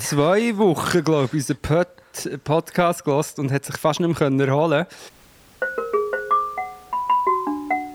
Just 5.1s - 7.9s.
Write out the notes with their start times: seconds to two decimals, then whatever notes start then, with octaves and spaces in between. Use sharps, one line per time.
5.62 C5
5.78 A#4
5.93 G#4
6.13 C5
6.31 D6
6.58 F#5
6.93 B5
7.10 B5
7.27 F#4
7.47 D4
7.71 F#5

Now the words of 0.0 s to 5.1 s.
zwei Wochen, glaube ich, unseren Podcast gelost und hat sich fast nicht mehr erholen